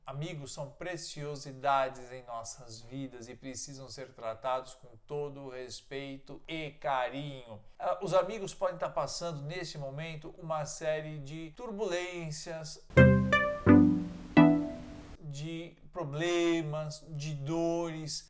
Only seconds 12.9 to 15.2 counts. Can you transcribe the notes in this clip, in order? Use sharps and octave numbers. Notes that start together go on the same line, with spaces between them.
E2 C3 G3 C5
D5
G2 F3 B3 D4
E3 B3 D4 E5